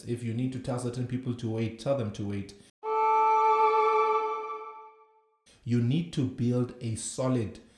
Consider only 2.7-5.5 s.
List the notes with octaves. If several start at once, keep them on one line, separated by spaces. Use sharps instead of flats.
A4 D6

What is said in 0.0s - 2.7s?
If you need to tell certain people to wait, tell them to wait.